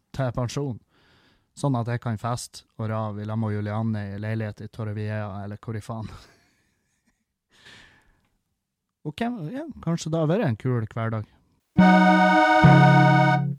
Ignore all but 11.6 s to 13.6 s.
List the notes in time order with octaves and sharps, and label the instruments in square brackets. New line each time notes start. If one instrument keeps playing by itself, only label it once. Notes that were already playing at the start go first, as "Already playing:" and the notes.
[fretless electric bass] F#3 [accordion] D#4 F#5
[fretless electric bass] C#3 F3